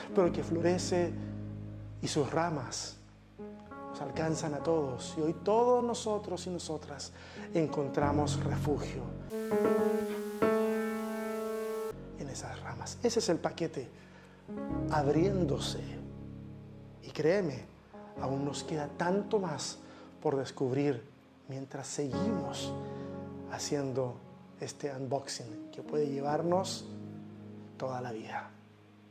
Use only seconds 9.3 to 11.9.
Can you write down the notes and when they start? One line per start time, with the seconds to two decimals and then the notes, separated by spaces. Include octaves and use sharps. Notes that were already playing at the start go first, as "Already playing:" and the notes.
Already playing: A3
9.51 G#3
9.65 A3
9.78 G#3
10.42 A3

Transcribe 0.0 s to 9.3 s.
pero que florece y sus ramas nos alcanzan a todos. Y hoy todos nosotros y nosotras encontramos refugio